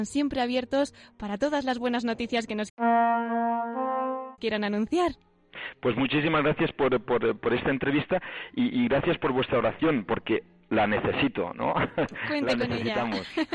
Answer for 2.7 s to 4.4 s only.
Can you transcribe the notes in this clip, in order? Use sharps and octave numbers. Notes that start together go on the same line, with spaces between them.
A#3
A#3
C4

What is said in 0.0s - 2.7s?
siempre abiertos para todas las buenas noticias que nos